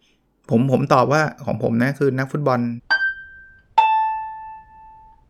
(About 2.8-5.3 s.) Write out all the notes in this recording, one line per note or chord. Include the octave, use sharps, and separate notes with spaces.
G6
A5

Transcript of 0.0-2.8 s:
ผมผมตอบว่าของผมนะคือนักฟุตบอล